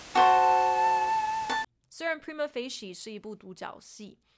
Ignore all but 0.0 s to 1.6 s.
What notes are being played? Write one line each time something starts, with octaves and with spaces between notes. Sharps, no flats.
F#4 C5 A5
A5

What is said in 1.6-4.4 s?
虽然《Prima Facie》是一部独角戏，